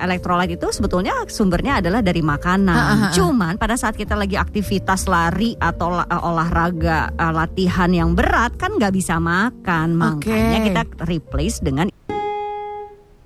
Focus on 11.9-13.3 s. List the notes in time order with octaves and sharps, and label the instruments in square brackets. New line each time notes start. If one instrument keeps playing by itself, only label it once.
[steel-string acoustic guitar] G#4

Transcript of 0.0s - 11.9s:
elektrolit itu sebetulnya sumbernya adalah dari makanan. Ha, ha, ha. Cuman pada saat kita lagi aktivitas lari atau uh, olahraga uh, latihan yang berat kan nggak bisa makan. Makanya kita replace dengan